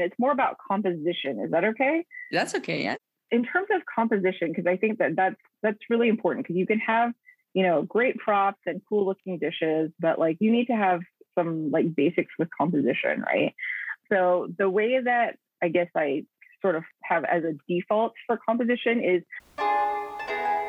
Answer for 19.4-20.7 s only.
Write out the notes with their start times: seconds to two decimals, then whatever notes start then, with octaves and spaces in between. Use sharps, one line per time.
19.58 D4 F4 G#4 A5
20.19 A5
20.27 B3 E4 G#4 A#5
20.45 G#5